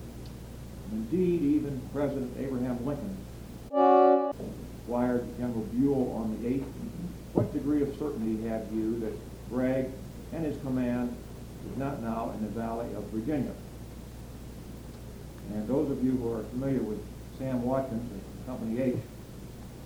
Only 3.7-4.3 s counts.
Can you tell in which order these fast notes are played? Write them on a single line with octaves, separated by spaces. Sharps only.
C#4 D5 F#4